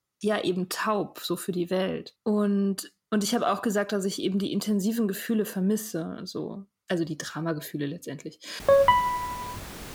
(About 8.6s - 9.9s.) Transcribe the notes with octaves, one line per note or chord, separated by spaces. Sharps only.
C#5
B5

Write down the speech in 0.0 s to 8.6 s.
ja, eben taub, so für die Welt. Und, und ich habe auch gesagt, dass ich eben die intensiven Gefühle vermisse, so also die Dramagefühle letztendlich.